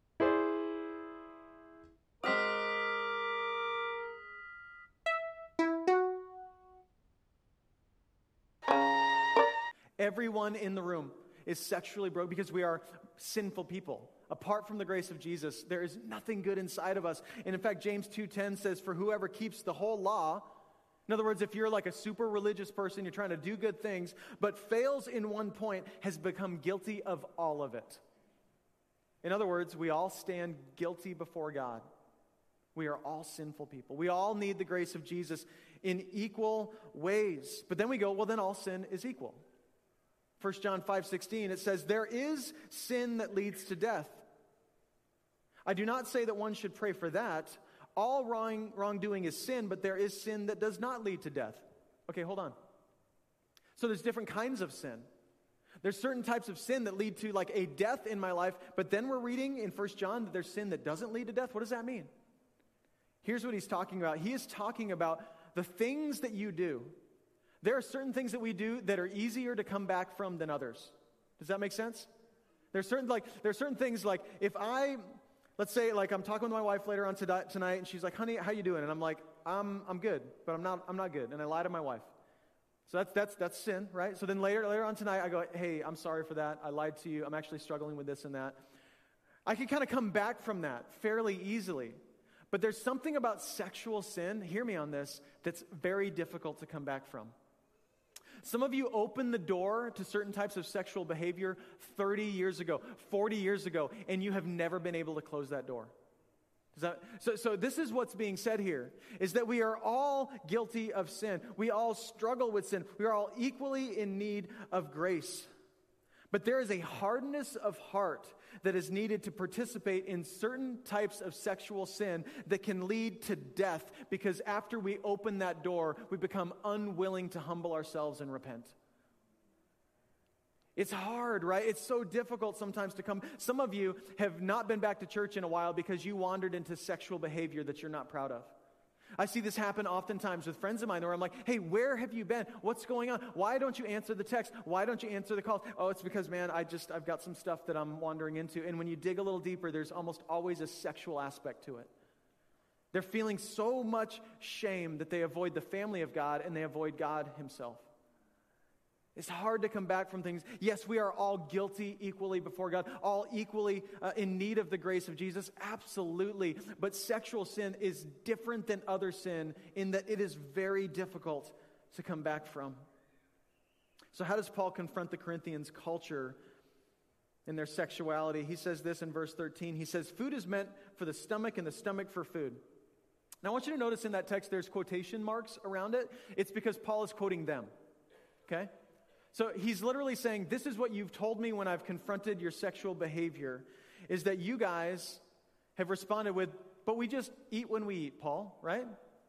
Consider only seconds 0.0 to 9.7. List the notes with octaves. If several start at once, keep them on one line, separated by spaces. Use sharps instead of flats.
E4 G#4 C5 D5
G#3 C4 F#4 A#4 D6 D#6 F6 B6
E5
E4
F#4
C#3 C#4 A#5
A#4 D5